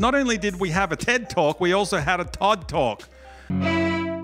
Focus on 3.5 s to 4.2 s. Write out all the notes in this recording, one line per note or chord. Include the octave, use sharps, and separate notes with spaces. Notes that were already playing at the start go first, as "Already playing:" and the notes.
Already playing: F#2 C#3 F#3
E4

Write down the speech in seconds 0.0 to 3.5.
Not only did we have a TED talk, we also had a Todd talk.